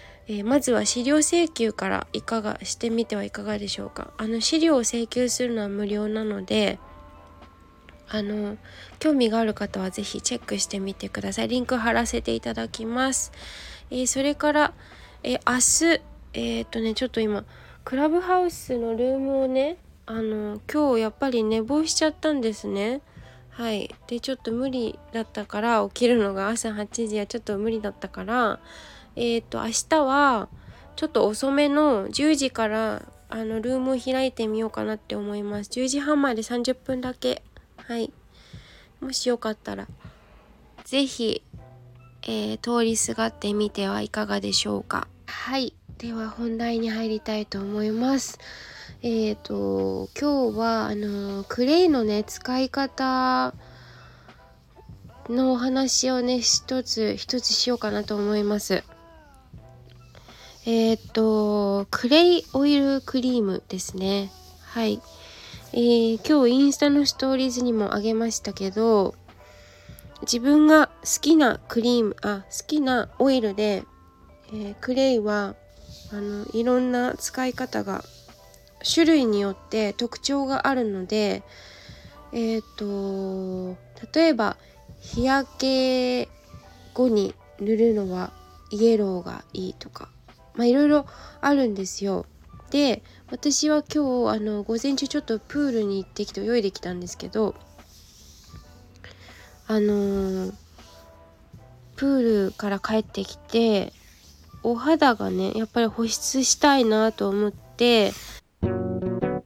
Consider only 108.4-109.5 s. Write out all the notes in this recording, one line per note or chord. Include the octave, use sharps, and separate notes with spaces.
F#2 A#2 F#3
A#2 F#3
D#1 D3 F#3 B3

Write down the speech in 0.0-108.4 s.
えー、まずは資料請求からいかがしてみてはいかがでしょうか。あの資料を請求するのは無料なのであの興味がある方は是非チェックしてみてください。リンク貼らせていただきます、えー、それから、えー、明日えっとねちょっと今クラブハウスのルームをねあの今日やっぱり寝坊しちゃったんですね。はい。でちょっと無理だったから起きるのが朝8時はちょっと無理だったから えっ、と明日は ちょっと遅めの10時からあのルームを開いてみようかなって思います。10時半まで30分だけ はい。もしよかったら是非、えー、通りすがってみてはいかがでしょうか。はい。では本題に入りたいと思います。えっ、ー、と今日はあのクレイのね使い方のお話をね一つ一つしようかなと思います。えっ、と、クレイオイルクリームですね。はい。えー、今日インスタのストーリーズにもあげましたけど、自分が好きなクリーム、あ、好きなオイルで、えー、クレイは、あの、いろんな使い方が、種類によって特徴があるので、えっ、ー、と、例えば、日焼け後に塗るのはイエローがいいとかまあいろいろあるんですよ。で私は今日あの午前中ちょっとプールに行ってきて泳いできたんですけどあのー、プールから帰ってきてお肌がねやっぱり保湿したいなと思って、